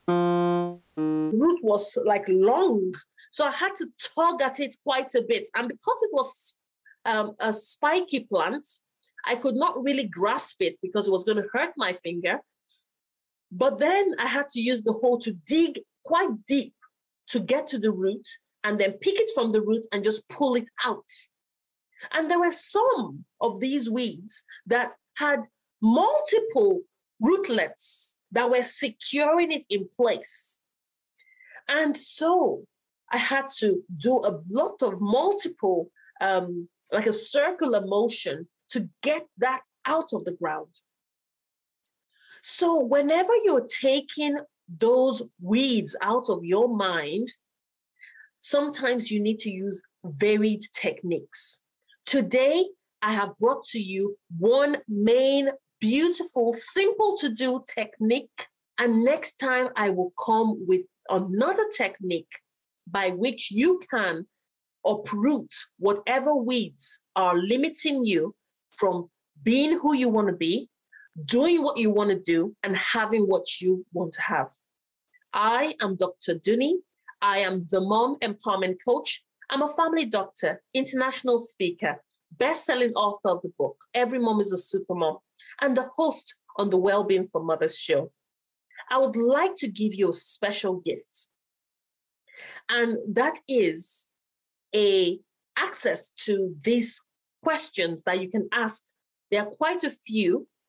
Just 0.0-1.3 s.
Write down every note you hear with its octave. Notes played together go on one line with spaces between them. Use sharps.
F3
D#3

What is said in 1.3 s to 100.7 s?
root was like long, so I had to tug at it quite a bit. And because it was um, a spiky plant, I could not really grasp it because it was going to hurt my finger. But then I had to use the hoe to dig quite deep to get to the root and then pick it from the root and just pull it out. And there were some of these weeds that had multiple rootlets that were securing it in place. And so I had to do a lot of multiple, um, like a circular motion to get that out of the ground. So, whenever you're taking those weeds out of your mind, sometimes you need to use varied techniques. Today, I have brought to you one main, beautiful, simple to do technique. And next time, I will come with another technique by which you can uproot whatever weeds are limiting you from being who you want to be doing what you want to do and having what you want to have. I am Dr. Dunni. I am the mom empowerment coach. I'm a family doctor, international speaker, best-selling author of the book Every Mom is a Super Mom, and the host on the Wellbeing for Mothers show. I would like to give you a special gift. And that is a access to these questions that you can ask. There are quite a few